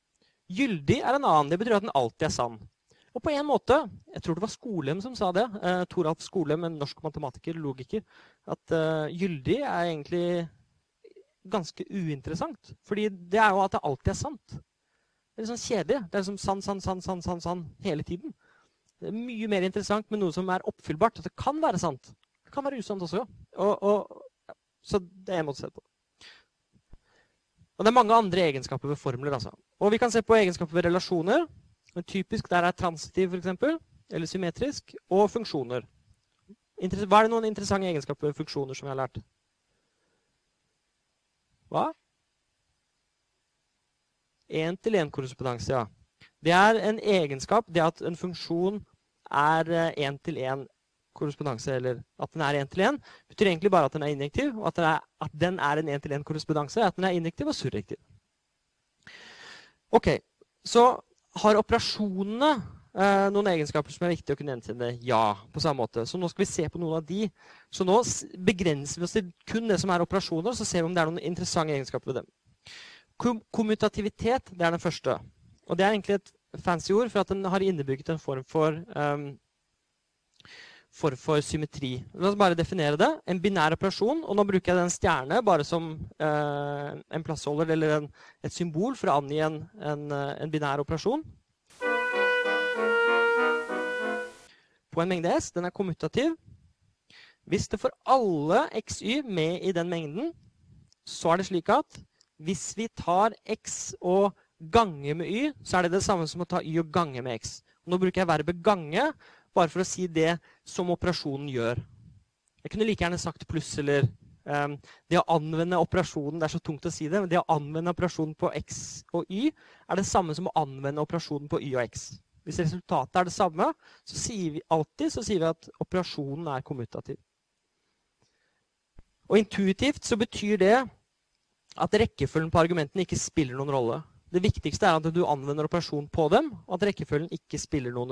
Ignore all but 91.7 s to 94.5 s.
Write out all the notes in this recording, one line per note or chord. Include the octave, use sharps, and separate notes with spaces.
A#3 D4 G4 B4
G#3 C#4 F#4 B4
G3 A#3 D#4 G4 B4
A3 C#4 F#4 A#4
A#3 C#4 F4
B3 D#4 G4
G3 B3 D#4 F#4 B4
A3 C4 F4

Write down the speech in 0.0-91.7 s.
Gyldig er en annen. Det betyr at den alltid er sann. Og på en måte, jeg tror det var Skolem som sa det, eh, Toralf Skolem, en norsk matematiker, logiker, at eh, gyldig er egentlig ganske uinteressant. Fordi det er jo at det alltid er sant. Det er litt sånn kjedelig. Det er liksom sann, sann, sann, sann, sann, sann hele tiden. Det er mye mer interessant med noe som er oppfyllbart. At det kan være sant. Det kan være usant også. Og, og, ja. Så det er en måte å se på. Og det er mange andre egenskaper ved formler. altså. Og vi kan se på egenskaper ved relasjoner. Men typisk der er transitiv, f.eks., eller symmetrisk, og funksjoner. Hva er det noen interessante egenskaper ved funksjoner som vi har lært? Hva? Én-til-én-korrespondanse, ja. Det er en egenskap, det at en funksjon er én-til-én-korrespondanse, eller at den er én-til-én, betyr egentlig bare at den er injektiv, og at den er, at den er en én-til-én-korrespondanse, at den er injektiv og surrektiv. Ok, så har operasjonene eh, noen egenskaper som er viktig å kunne gjenkjenne? Ja, på samme måte. Så nå skal vi se på noen av de. Så nå begrenser vi oss til kun det som er operasjoner, og så ser vi om det er noen interessante egenskaper ved dem. Kom kommutativitet det er den første. Og det er egentlig et fancy ord, for at den har innebygget en form for um, form for symmetri. La oss bare definere det. En binær operasjon. Og nå bruker jeg den stjerne bare som eh, en plassholder eller en, et symbol for å angi en, en, eh, en, binær operasjon